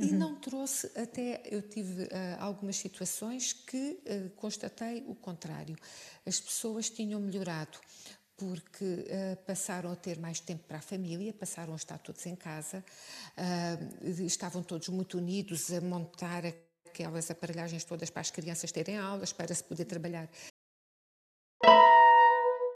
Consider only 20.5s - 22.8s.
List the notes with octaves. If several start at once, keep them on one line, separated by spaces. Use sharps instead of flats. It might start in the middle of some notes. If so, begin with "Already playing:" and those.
B4 E5 A#5 B5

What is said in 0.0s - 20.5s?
e não trouxe, até eu tive algumas situações que constatei o contrário, as pessoas tinham melhorado porque uh, passaram a ter mais tempo para a família, passaram a estar todos em casa, uh, estavam todos muito unidos a montar aquelas aparelhagens todas para as crianças terem aulas, para se poder trabalhar